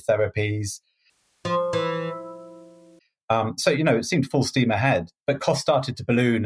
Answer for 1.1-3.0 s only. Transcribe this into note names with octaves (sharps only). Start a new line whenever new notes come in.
F3
E3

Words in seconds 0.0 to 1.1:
therapies.